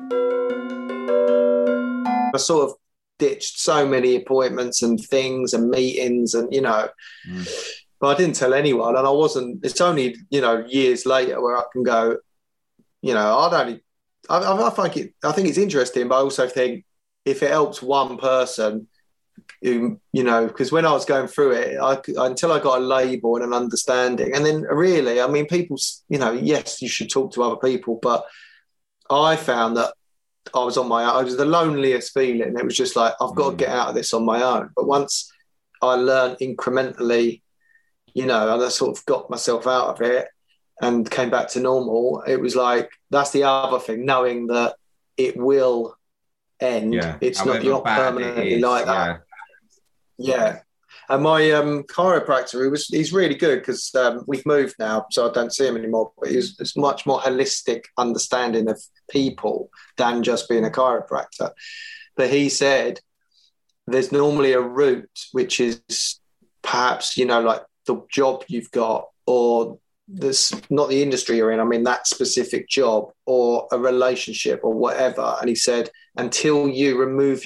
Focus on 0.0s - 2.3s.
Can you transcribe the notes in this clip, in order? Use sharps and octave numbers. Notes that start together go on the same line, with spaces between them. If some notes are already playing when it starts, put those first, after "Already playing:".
Already playing: C4
F#4 B4
C5
B3 C5
C5
G4 C5
B4 D5
B3 B4 D5
B3 C5
A3 F#5 A5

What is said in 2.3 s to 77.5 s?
I sort of ditched so many appointments and things and meetings, and you know. Mm. But I didn't tell anyone, and I wasn't. It's only you know years later where I can go. You know, I'd only. I, I think it. I think it's interesting, but I also think if it helps one person, who, you know, because when I was going through it, I, until I got a label and an understanding, and then really, I mean, people, you know, yes, you should talk to other people, but I found that I was on my own. I was the loneliest feeling. It was just like I've got mm. to get out of this on my own. But once I learned incrementally, you know, and I sort of got myself out of it and came back to normal, it was like that's the other thing, knowing that it will end. Yeah. It's However not you're not permanently like that. Yeah. And my um, chiropractor, he was he's really good because um, we've moved now, so I don't see him anymore. But he's it's much more holistic understanding of people than just being a chiropractor. But he said there's normally a route which is perhaps you know like the job you've got or this not the industry you're in i mean that specific job or a relationship or whatever and he said until you remove